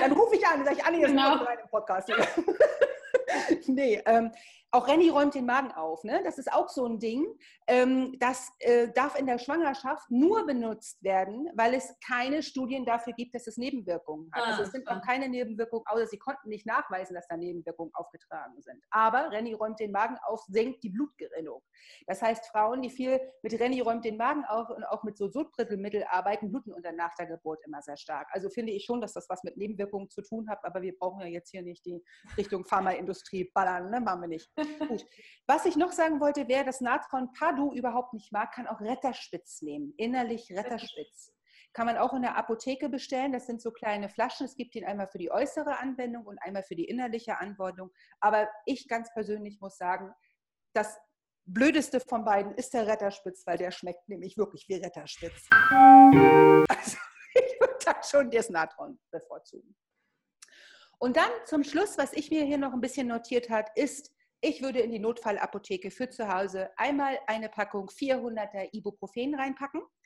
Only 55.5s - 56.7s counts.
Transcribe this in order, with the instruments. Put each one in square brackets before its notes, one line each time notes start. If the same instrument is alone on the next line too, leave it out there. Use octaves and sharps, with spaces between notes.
[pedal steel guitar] E6 G6
[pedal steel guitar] C#4 [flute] G5
[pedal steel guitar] D#3 A#4 [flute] G4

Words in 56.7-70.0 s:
Also ich würde da schon das Natron bevorzugen. Und dann zum Schluss, was ich mir hier noch ein bisschen notiert hat, ist ich würde in die Notfallapotheke für zu Hause einmal eine Packung 400er Ibuprofen reinpacken